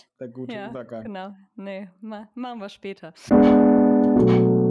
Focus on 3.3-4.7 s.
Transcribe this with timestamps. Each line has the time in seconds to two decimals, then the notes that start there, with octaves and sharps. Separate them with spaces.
3.31 G#3 B3 D4
4.16 B2 F#3 A3